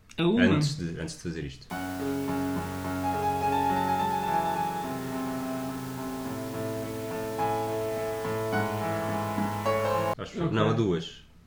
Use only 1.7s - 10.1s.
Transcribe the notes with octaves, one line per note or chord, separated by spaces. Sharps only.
F#2 F#5
C#3
F#2
F#2
F#2
G#5
C#3
G#5
C#3 G#5
A5
G#5
F#3
A5
G#5
G#3 A5
G#5
E3 A5
G#5
A5
E3 G#5
C3
C3
C3
C3
C3
A2
A2
A3
A2
A2 G#5
A3
A3
A2
G#2 F#5
E3
G#2
G#2
A3 C#5
C5
E3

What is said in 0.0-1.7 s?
A uma, Antes, de, antes de fazer isto.